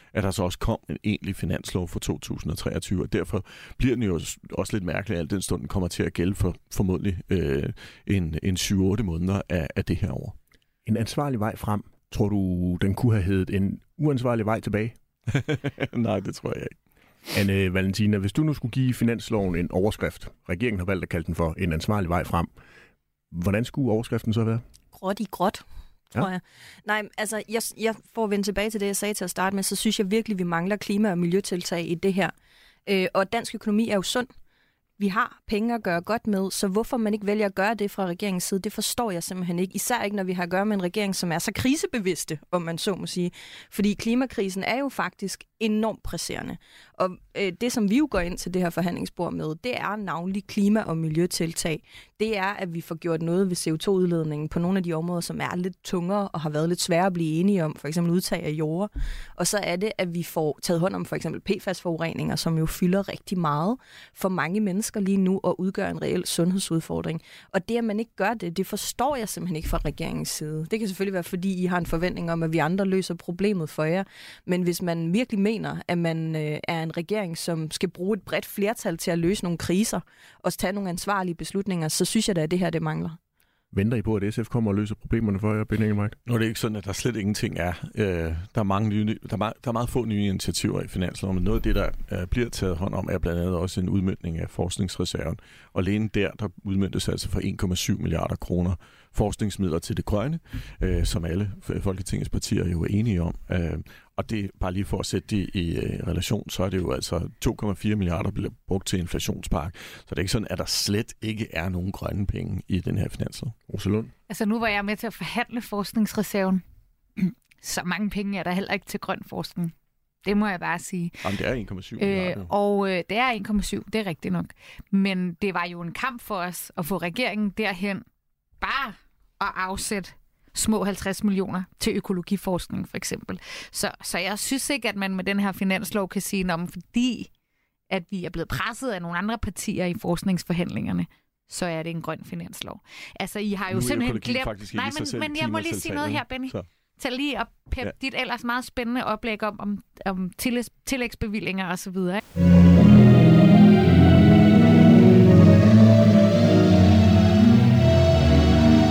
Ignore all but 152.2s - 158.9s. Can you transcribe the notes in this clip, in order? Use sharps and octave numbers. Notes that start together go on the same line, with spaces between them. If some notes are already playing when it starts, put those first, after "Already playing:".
F2 C#3 F3 B4 C#5
E2 B2 G#3 D#5 F5
G#2 E3 G3 D#5 F5
B2 G#3 F5 G5
F2 C3 D#3 E5 F#5
G#2 E3 G#3
G#2 E3 G3 A#3 E5 F#5
A#2 F#3 A#3
G2 E3 G#3 C#5 D#5
A2 E3 A3 D5 E5
G#2 F3 G#3
G#2 D#3 F#3 A#3 D#5 F5
F#2 D#3 F#3 A3 E5 F#5
G#2 F3 G#3
B2 G3 A#3
F2 C3 D#3 E5 F#5
D#2 C#3 F#3 A#3
G#2 D#3 G3 A#3